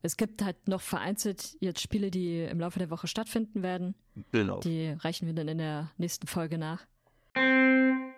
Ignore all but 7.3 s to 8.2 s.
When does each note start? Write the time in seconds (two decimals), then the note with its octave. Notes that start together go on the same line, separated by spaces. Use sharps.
7.36 C4